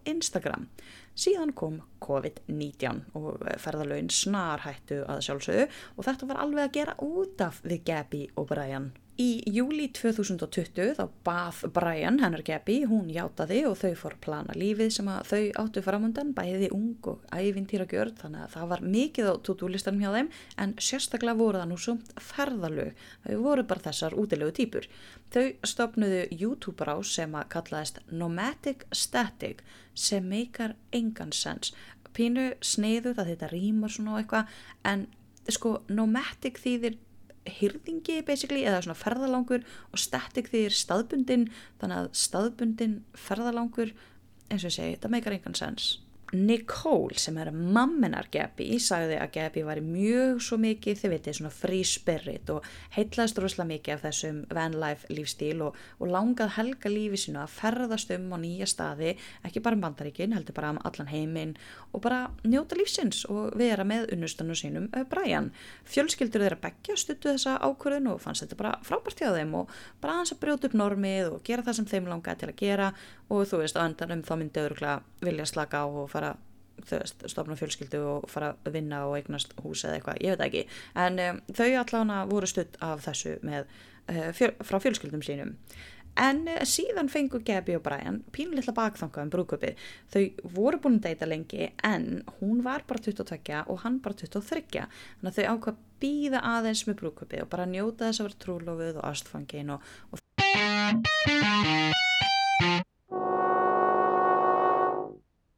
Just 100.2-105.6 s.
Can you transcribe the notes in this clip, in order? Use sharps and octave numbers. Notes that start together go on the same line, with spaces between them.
G4
G#3
D#5
D4
G#3
D#3
F#5
G5
F3
G#1 C#2 F#4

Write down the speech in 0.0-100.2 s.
Instagram. Síðan kom COVID-19 og ferðarlögin snar hættu að sjálfsögðu og þetta var alveg að gera út af við Gabi og Brian. Í júli 2020 þá bað Brian, hennar Gabi, hún hjátaði og þau fór plana lífið sem að þau áttu framundan, bæði ung og ævintýra gjörð þannig að það var mikið á tutúlistanum hjá þeim en sérstaklega voru það nú sumt ferðalög, þau voru bara þessar útilegu týpur. Þau stopnuðu YouTube rás sem að kallaðist Nomadic Static sem meikar engan sens. Pínu sneiðu það þetta rýmar svona og eitthvað en sko Nomadic þýðir hyrðingi basically eða svona ferðalangur og static því er staðbundin þannig að staðbundin ferðalangur eins og ég segi, þetta meikar engan sens Nicole sem er mamminar Gabi sagði að Gabi var mjög svo mikið, þið veitir, svona free spirit og heitlaðist rosalega mikið af þessum van life lífstíl og, og langað helga lífi sinu að ferðast um á nýja staði, ekki bara um bandaríkin heldur bara um allan heiminn og bara njóta lífsins og vera með unnustunum sínum Brian. Fjölskyldur þeirra begja stuttu þessa ákvörðun og fannst þetta bara frábært hjá þeim og bara hans að brjóta upp normið og gera það sem þeim langaði til að gera og þú veist, á endanum þá myndi öðruglega vilja slaka á og fara þau veist, stofna fjölskyldu og fara að vinna og eignast hús eða eitthvað, ég veit ekki. En um, þau allána voru stutt af þessu með, uh, fjöl, frá fjölskyldum sínum en uh, síðan fengu Gabi og Brian pínulitla bakþangað um brúköpið þau voru búin að deyta lengi en hún var bara 22 og hann bara 23 þannig að þau ákvað býða aðeins með brúköpið og bara njóta þess að vera trúlofið og ástfangin og, og